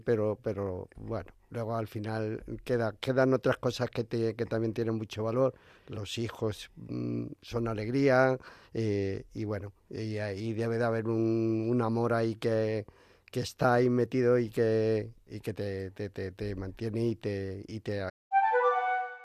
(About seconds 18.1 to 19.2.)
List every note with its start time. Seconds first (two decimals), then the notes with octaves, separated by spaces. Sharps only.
18.32 G5
18.41 A5
18.51 B4
18.61 D6
18.71 F#5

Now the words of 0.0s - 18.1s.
pero, pero bueno, luego al final queda, quedan otras cosas que, te- que también tienen mucho valor. Los hijos mm, son alegría eh, y bueno, y ahí debe de haber un, un amor ahí que que está ahí metido y que, y que te, te, te, te mantiene y te, y te